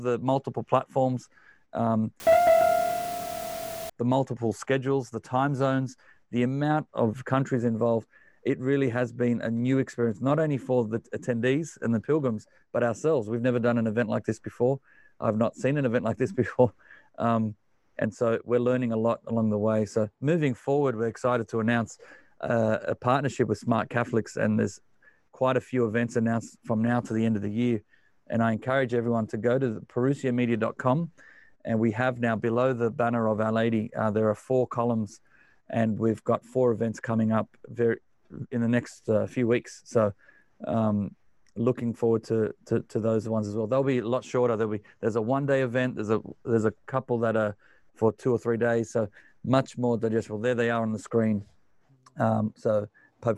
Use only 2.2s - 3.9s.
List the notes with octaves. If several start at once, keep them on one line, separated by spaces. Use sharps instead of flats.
E5
F5
E5
F5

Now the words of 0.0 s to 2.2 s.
the multiple platforms, um,